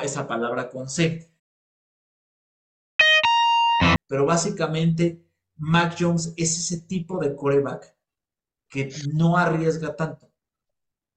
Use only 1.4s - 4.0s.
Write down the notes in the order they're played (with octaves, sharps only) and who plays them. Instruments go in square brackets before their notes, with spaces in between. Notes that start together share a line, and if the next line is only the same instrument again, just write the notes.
[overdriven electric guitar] D#5
A#5
F2 E3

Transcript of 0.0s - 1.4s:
Esa palabra con C.